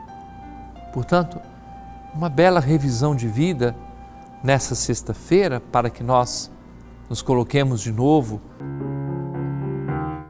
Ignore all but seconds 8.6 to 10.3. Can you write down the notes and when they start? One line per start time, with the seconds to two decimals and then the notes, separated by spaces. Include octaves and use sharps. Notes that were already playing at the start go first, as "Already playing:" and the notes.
Already playing: C#2
8.80 C#3
9.08 F3
9.34 C#2
9.61 G3
9.88 D#2